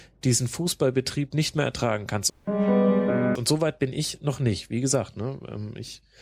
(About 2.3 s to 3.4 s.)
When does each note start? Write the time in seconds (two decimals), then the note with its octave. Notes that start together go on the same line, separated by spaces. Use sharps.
2.47 G3 G#3
2.68 B3
2.88 G#3
3.08 B2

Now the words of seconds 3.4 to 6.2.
Und soweit bin ich noch nicht. Wie gesagt, ne, ähm, ich,